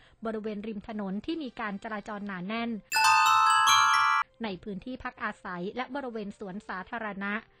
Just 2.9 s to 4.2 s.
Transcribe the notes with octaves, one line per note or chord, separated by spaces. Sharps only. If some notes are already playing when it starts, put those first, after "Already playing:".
A5 F#6 A6 E7
A#5 C6 D#6 G6
C6 E6
G#6 F#7
C#6 D6 F6 D7
B6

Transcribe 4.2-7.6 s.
ในพื้นที่พักอาศัย และบริเวณสวนสาธารณะ